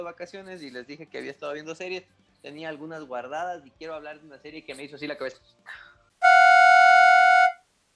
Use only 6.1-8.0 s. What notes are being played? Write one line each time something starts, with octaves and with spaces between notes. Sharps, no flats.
F5 F#5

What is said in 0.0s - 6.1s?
de vacaciones y les dije que había estado viendo series, tenía algunas guardadas y quiero hablar de una serie que me hizo así la cabeza.